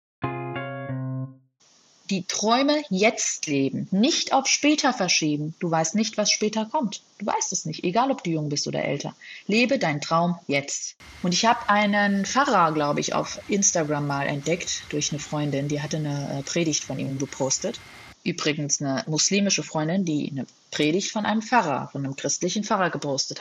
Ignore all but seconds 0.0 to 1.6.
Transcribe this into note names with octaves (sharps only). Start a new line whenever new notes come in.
C3 F4 G#4
C3 C#5 F5
C3